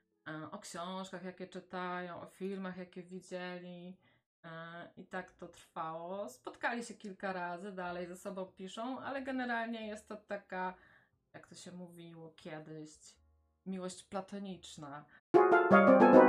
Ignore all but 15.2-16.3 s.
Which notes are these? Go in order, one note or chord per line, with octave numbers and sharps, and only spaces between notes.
F4 F#4 G#4
F4 A4 F5
G3 C#5 D#5 F5
C4 D5
B3 F4 A4 G#5
C4 D#4 F#4 B4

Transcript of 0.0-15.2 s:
e, o książkach, jakie czytają, o filmach, jakie widzieli. E, I tak to trwało. Spotkali się kilka razy, dalej ze sobą piszą, ale generalnie jest to taka, jak to się mówiło kiedyś, miłość platoniczna.